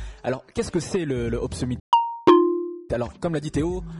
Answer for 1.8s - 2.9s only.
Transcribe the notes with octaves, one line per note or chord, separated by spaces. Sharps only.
A#5
D#4 F4 C6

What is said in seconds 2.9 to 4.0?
Alors comme l'a dit Théo,